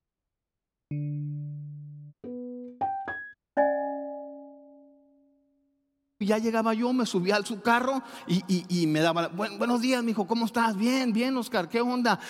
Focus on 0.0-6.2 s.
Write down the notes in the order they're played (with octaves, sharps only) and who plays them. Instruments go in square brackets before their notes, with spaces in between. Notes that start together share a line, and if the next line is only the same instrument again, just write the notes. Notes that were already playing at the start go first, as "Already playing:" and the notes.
[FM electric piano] D3
[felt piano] B3
G5
G#6
[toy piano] C#4 D5 D#5 G#5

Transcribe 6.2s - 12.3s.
Y ya llegaba yo, me subía al su carro y, me daba, buenos días, me dijo, ¿cómo estás? Bien, bien, Oscar, ¿qué onda?